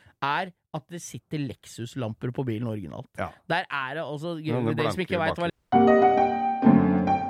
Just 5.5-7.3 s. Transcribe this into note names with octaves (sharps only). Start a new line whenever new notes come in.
C3 G3 A#3 F#5
D#5
F#5
G5
F#2 D3 A3 C4
G5